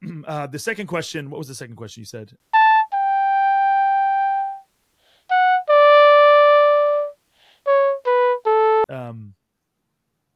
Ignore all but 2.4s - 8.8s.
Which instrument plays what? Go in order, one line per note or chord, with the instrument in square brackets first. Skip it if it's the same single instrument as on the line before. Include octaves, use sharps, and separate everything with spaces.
[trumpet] A5
G5
F#5
D5
C#5
B4
A4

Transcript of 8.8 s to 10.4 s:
Um,